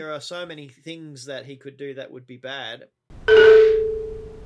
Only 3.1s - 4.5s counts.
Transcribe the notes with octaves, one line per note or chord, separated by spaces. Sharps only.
A4
G#4
A4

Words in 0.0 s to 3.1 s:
There are so many things that he could do that would be bad.